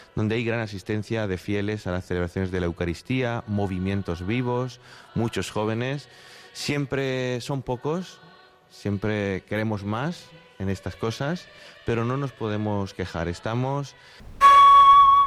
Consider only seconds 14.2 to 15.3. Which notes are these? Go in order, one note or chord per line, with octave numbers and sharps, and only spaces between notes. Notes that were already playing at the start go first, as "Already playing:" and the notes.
C#6